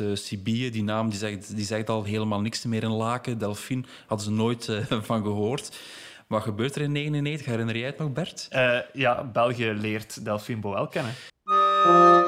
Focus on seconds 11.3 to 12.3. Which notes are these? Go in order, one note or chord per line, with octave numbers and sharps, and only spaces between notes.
G3 D#6
F3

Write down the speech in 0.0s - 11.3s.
Uh, Sibille, die naam, die zegt, die zegt al helemaal niks meer in Laken. Delphine hadden ze nooit uh, van gehoord. Wat gebeurt er in 1999? Herinner jij het nog, Bert? Uh, ja, België leert Delphine Boel kennen.